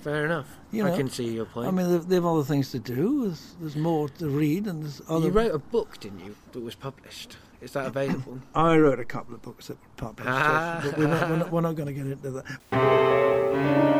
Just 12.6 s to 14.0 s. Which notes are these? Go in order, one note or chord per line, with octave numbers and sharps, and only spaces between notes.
C3 G4
G#4
A4
C#5
G4
C#3
D4
D#4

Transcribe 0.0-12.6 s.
Fair enough. You I know, can see your point. I mean, they've, they've other things to do. There's, there's more to read, and there's other. you wrote a book, didn't you, that was published? Is that available? I wrote a couple of books that were published, Ah. but we're not, we're, not, we're not going to get into that.